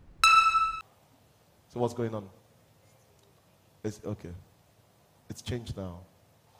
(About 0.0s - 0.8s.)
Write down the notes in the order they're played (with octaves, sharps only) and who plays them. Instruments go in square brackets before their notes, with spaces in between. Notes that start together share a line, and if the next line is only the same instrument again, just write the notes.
[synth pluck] E6